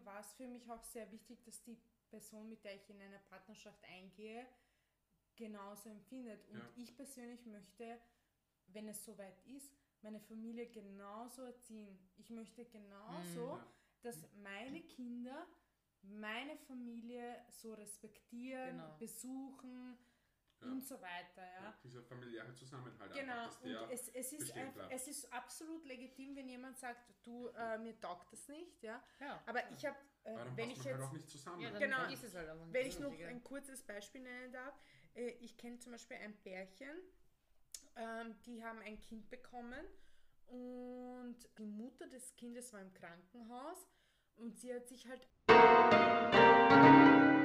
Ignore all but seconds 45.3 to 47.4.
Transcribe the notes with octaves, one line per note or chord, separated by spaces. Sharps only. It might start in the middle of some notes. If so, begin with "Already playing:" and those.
A#3 B3 E4 F#4 G#4 C5
D#5 F5
A#3 C4 G4 D5
C#3 A#3 C#4
D#4 G4 B4
B4